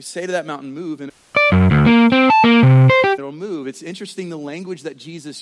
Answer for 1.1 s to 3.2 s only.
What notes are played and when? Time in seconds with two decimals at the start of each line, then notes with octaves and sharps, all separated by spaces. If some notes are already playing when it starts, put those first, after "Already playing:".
1.36 D5
1.52 F#2
1.71 D2
1.86 A#3
2.12 C4
2.30 A5
2.44 A#3
2.63 C3
2.90 C5
3.04 G4